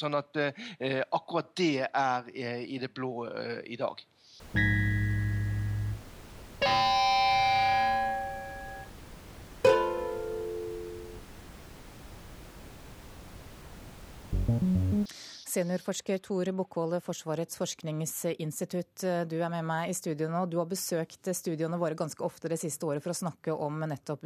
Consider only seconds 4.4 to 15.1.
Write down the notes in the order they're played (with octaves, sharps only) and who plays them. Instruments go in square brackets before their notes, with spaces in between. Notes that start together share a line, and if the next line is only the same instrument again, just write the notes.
[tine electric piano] A#1 G#2 G#6 A#6 B6
[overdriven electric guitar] C#5 G5
[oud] F4 A4 B4 [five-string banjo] C5
[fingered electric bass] F#1
A#2
F#3
F#2
G#3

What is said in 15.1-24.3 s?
Seniorforsker Tore Bukkvold, Forsvarets forskningsinstitutt. Du er med meg i studio nå. Du har besøkt studioene våre ganske ofte det siste året for å snakke om nettopp